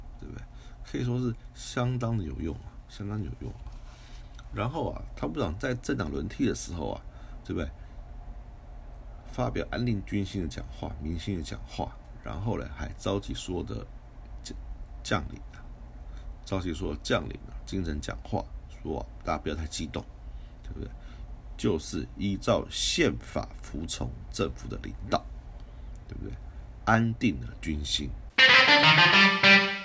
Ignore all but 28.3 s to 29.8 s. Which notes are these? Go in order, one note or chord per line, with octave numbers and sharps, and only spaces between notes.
C4
B3
C4
D4
D#3
F3
G3
G3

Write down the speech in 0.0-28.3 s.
对不对？可以说是相当的有用啊，相当有用。然后啊，他部长在政党轮替的时候啊，对不对？发表安定军心的讲话、民心的讲话，然后呢，还召集所有的将将领啊，召集所有将领啊，精神讲话，说大家不要太激动，对不对？就是依照宪法服从政府的领导，对不对？安定了军心。